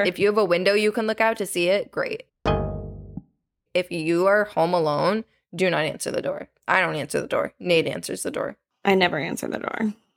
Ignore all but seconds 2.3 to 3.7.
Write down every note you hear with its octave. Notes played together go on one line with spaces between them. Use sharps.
G1 D#2 D#3 A3 D#5 G#5